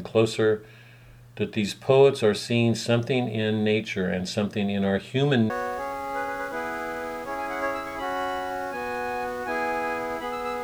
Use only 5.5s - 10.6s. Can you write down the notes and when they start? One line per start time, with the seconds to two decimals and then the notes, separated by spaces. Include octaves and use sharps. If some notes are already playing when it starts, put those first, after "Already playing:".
Already playing: B3 F#4 C#5
5.77 C#4 G#4
6.14 B4
6.27 B4
6.39 B4
6.51 B3 E4 G#4 B4
7.25 C#4 E4 G#4 C#5
7.38 G#5
7.50 F#5
7.62 C#5
7.74 E6
7.86 C#6
7.98 C#4 F#4 B5
8.72 B3 F#4 G#5
9.46 B3 E4 G#4 G#5
10.20 B3 G#4 B5
10.32 E6
10.44 E6